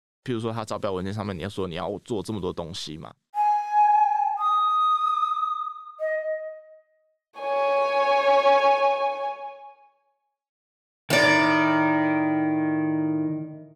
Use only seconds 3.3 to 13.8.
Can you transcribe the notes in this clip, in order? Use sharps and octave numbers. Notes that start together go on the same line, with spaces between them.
G#5
D#6
D#5
C#5 G#5
A2 D#3 D5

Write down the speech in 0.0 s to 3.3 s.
譬如说，他招标文件上面你要说你要做这么多东西嘛。